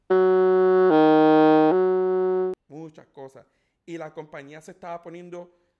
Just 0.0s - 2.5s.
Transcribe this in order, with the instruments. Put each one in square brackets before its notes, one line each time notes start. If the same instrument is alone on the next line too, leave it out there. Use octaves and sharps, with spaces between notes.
[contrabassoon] F#3
D#3
F#3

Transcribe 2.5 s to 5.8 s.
Muchas cosas. Y la compañía se estaba poniendo